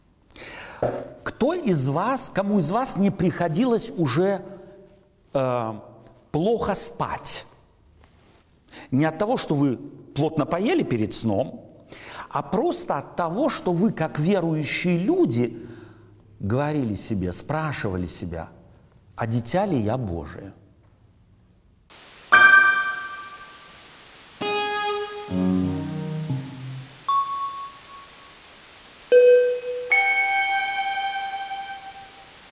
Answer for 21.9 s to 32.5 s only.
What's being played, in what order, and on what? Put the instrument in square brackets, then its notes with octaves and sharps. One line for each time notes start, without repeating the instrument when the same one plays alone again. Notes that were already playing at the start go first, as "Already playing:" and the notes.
[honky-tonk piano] D6 G6 D7
[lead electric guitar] G#4
[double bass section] F#2
D#3
[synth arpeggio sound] C3
[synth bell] C#6
B4
[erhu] G5 [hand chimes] C#7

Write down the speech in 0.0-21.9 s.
Кто из вас, кому из вас не приходилось уже э, плохо спать? Не от того, что вы плотно поели перед сном, а просто от того, что вы, как верующие люди, говорили себе, спрашивали себя, а дитя ли я Божие?